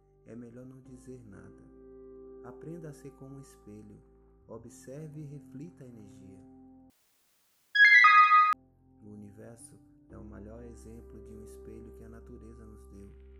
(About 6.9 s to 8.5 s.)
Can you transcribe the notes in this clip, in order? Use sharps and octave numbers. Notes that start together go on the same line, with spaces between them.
G#6
C7
B6
D#6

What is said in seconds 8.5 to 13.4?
O universo é o melhor exemplo de um espelho que a natureza nos deu,